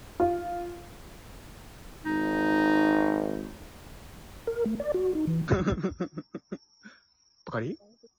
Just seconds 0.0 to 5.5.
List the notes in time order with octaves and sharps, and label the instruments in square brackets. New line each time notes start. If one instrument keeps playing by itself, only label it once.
[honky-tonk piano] F4
[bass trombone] G#1 [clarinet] D#4
[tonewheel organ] A#4
A3
D5
F#4
D#4
E3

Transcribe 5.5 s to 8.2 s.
ポカリ？